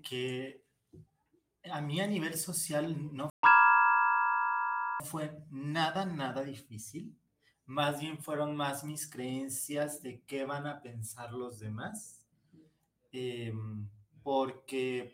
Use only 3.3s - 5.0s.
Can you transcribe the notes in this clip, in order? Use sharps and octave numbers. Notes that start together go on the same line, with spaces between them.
A#5 B5 D6 F6 G#6 E7